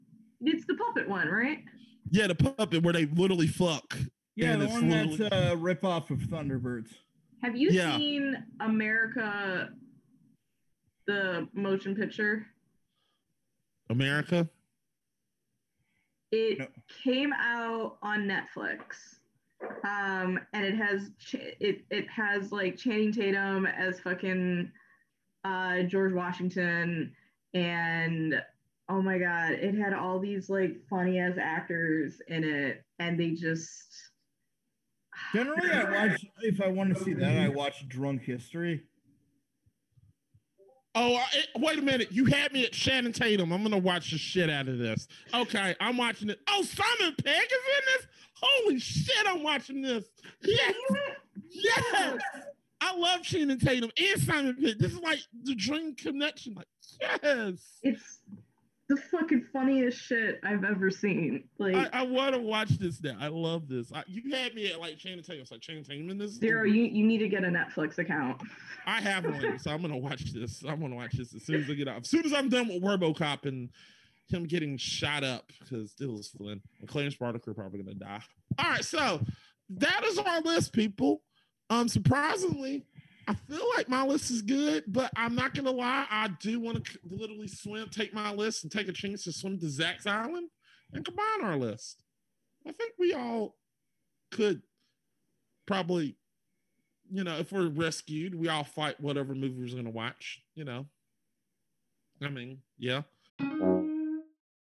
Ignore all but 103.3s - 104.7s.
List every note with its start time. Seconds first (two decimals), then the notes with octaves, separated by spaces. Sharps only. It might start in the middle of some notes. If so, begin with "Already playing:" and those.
103.40 C#4
103.51 D#4
103.61 F#2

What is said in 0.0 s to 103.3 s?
It's the puppet one, right? Yeah, the puppet where they literally fuck. yeah, and the it's one that's a uh, rip off of Thunderbirds. Have you Yeah. seen America, the motion picture? America. It No. came out on Netflix, um, and it has ch- it it has like Channing Tatum as fucking uh, George Washington, and oh my god, it had all these like funny ass actors in it, and they just Generally, I watch if I want to see that, I watch Drunk History. Oh, I, wait a minute! You had me at Channing Tatum. I'm gonna watch the shit out of this. Okay, I'm watching it. Oh, Simon Pegg is in this. Holy shit! I'm watching this. Yes, yes. I love Channing Tatum and Simon Pegg. This is like the dream connection. Like, yes. it's the fucking funniest shit I've ever seen. Like I, I want to watch this now. I love this. I, you had me at like Channing Tatum. It's like Channing Tatum in this. Zero, you, you need to get a Netflix account. I have one, so I'm gonna watch this. I'm gonna watch this as soon as I get out. As soon as I'm done with RoboCop and him getting shot up because it was Flynn and Clarence Barnacle are probably gonna die. All right, so that is our list, people. Um, surprisingly, I feel like my list is good, but I'm not gonna lie. I do want to literally swim, take my list, and take a chance to swim to Zach's Island and combine our list. I think we all could probably, you know, if we're rescued, we all fight whatever movie we're gonna watch. You know, I mean, yeah,